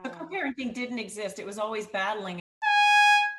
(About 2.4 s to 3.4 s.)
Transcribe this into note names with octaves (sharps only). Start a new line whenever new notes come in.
G#5